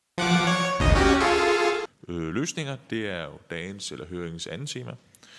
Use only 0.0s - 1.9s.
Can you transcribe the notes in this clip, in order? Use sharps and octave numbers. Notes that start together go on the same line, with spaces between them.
F3 F#5 D6
C#5
G#1 D2 D#5
C#4 F#4 G4
F4 G#4 A4